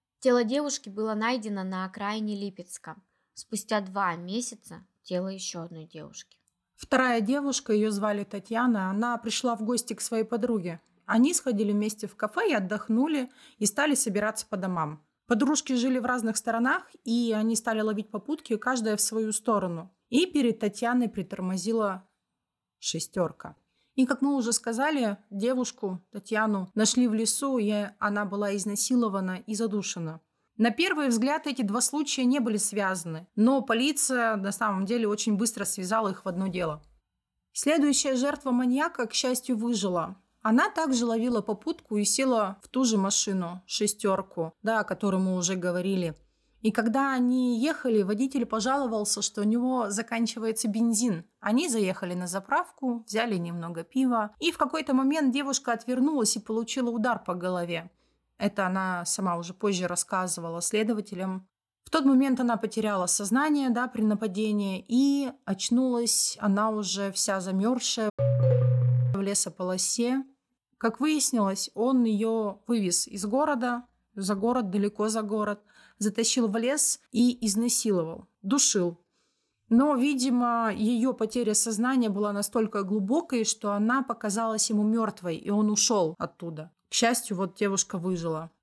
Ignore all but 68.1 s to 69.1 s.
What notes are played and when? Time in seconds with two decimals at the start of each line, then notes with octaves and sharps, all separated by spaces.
68.19 B2 C#5
68.39 B2 C5
68.51 B4
68.61 B2
68.82 B2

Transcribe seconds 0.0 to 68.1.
Тело девушки было найдено на окраине Липецка. Спустя два месяца тело еще одной девушки. Вторая девушка, ее звали Татьяна, она пришла в гости к своей подруге. Они сходили вместе в кафе и отдохнули, и стали собираться по домам. Подружки жили в разных сторонах, и они стали ловить попутки, каждая в свою сторону. И перед Татьяной притормозила шестерка. И, как мы уже сказали, девушку Татьяну нашли в лесу, и она была изнасилована и задушена. На первый взгляд эти два случая не были связаны, но полиция на самом деле очень быстро связала их в одно дело. Следующая жертва маньяка, к счастью, выжила. Она также ловила попутку и села в ту же машину, шестерку, да, о которой мы уже говорили. И когда они ехали, водитель пожаловался, что у него заканчивается бензин. Они заехали на заправку, взяли немного пива, и в какой-то момент девушка отвернулась и получила удар по голове. Это она сама уже позже рассказывала следователям. В тот момент она потеряла сознание да, при нападении, и очнулась она уже вся замерзшая